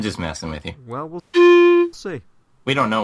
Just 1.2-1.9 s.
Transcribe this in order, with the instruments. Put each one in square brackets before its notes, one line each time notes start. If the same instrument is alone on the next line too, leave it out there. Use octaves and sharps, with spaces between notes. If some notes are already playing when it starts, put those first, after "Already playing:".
[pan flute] F4